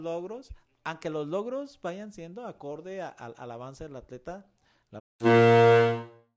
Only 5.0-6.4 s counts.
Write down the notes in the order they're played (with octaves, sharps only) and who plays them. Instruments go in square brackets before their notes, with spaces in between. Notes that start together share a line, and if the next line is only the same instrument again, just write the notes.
[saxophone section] A#2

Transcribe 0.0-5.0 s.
logros, aunque los logros vayan siendo acorde a- a- al avance del atleta, la